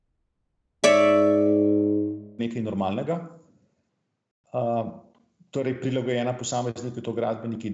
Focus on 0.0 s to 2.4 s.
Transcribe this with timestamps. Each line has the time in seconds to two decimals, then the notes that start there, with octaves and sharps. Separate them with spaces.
0.84 G#2 C#5 D5 E5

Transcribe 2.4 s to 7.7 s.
nekaj normalnega. Torej, prilagojena posamezniku, to gradbeniki